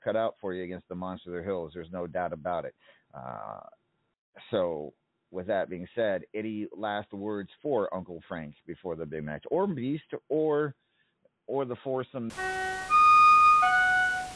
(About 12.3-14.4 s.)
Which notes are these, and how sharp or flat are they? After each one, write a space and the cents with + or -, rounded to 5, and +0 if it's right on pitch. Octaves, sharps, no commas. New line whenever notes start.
F#4 +30
D#6 -20
F#5 -5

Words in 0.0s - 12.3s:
cut out for you against the Monster of the Hills. There's no doubt about it. Uh, so, with that being said, any last words for Uncle Frank before the big match, or Beast, or or the foursome